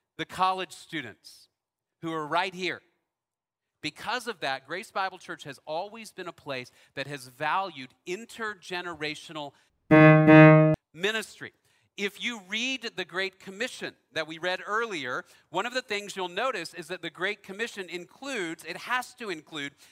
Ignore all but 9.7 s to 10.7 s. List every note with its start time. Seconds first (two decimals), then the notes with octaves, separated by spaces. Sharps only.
9.91 D#3
10.28 D#3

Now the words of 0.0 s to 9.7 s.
the college students who are right here. Because of that, Grace Bible Church has always been a place that has valued intergenerational